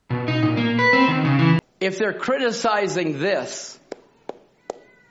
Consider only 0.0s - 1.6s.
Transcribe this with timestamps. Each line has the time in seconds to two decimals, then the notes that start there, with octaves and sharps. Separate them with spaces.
0.10 B2
0.28 D#4
0.43 A#2
0.57 A#3
0.79 B4
0.93 C4
1.08 D#3
1.25 C#3
1.39 E3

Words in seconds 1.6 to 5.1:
if they're criticizing this,